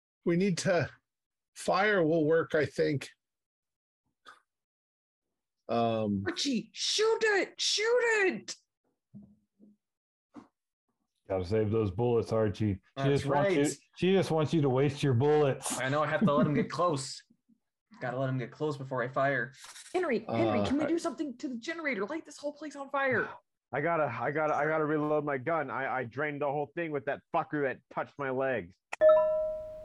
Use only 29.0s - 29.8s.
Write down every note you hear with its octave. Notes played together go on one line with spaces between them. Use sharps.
D#5
E6
B5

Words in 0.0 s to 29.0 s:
We need to. Fire will work, I think. Um, Archie, shoot it! Shoot it! Got to save those bullets, Archie. She That's just wants you. She just wants you to waste your bullets. I know I have to let him get close. Gotta let him get close before I fire. Henry, Henry, Uh, can we do something to the generator? Light this whole place on fire. I gotta, I gotta, I gotta reload my gun. I, I drained the whole thing with that fucker that touched my legs.